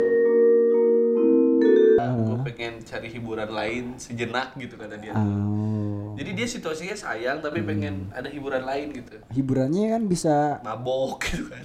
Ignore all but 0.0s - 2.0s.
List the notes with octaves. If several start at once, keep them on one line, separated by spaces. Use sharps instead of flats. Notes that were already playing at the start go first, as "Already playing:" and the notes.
Already playing: A#3 C#4 F#4 A#4
A#3 D4 F#4
A#3 D#4 F#4
A3 C4 E4
A#3 D4 F#4 A4
G4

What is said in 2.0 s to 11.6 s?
gua pengen cari hiburan lain sejenak gitu kata dia. Oh. Jadi dia situasinya sayang tapi pengen ada hiburan lain gitu. hiburannya kan bisa Mabok gitu kan.